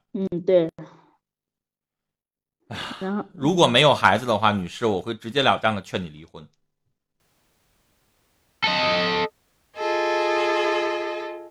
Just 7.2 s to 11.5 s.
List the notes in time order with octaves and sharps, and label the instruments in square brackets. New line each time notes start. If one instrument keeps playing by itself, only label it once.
[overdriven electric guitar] A4 D#5
[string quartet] F4 G#4 A4 D#5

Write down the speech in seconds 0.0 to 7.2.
嗯，对。然后， 如果没有孩子的话，女士，我会直截了当的劝你离婚。